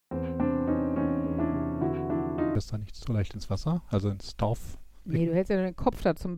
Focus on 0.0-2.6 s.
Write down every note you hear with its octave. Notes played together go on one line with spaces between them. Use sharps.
E2 C4
C3 C4 D4
E2 C#4 D#4
E2 C#4 D#4
E2
D4 E4
C3
D3 E4 F#4
F3 D4 E4
D#4 F4